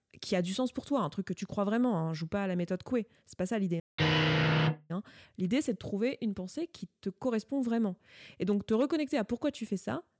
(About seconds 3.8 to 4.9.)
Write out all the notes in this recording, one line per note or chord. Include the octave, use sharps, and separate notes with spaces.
D#3 B3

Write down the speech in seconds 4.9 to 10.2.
Hein. L'idée, c'est de trouver une pensée qui te correspond vraiment. Et donc, te reconnecter à pourquoi tu fais ça,